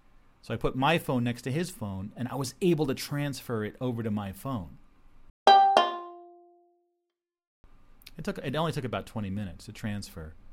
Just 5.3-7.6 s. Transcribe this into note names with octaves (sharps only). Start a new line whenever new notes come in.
G4
F4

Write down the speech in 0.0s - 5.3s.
So I put my phone next to his phone and I was able to transfer it over to my phone.